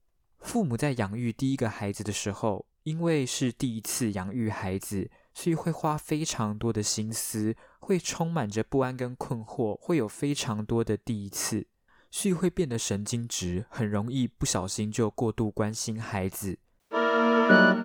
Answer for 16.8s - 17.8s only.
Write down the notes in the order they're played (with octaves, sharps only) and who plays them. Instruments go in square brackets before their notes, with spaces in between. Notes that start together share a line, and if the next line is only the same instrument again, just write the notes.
[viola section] A#3 A#4 [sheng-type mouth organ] E4 D5
[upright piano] F#3 G3 D#4 [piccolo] F#6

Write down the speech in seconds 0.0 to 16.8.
父母在养育第一个孩子的时候。因为是第一次养育孩子，所以会花非常多的心思，会充满着不安跟困惑，会有非常多的第一次，所以会变得神经质，很容易不小心就过度关心孩子。